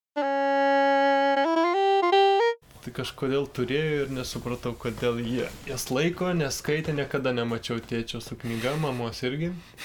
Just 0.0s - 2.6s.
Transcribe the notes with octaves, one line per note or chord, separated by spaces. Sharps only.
D4
C#4
C#4
E4
E4
F4
G4
F4
G4
A#4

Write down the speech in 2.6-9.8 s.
tai kažkodėl turėjo ir nesupratau, kodėl jie jas laiko, neskaitė, niekada nemačiau tėčio su knyga, mamos irgi.